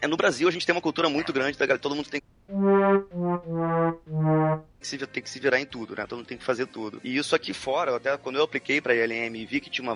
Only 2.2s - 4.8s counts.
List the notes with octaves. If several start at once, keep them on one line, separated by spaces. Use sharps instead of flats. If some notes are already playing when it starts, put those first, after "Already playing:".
G3
F3
E3
D#3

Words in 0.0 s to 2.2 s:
É, no Brasil a gente tem uma cultura muito grande, da galera, todo mundo tem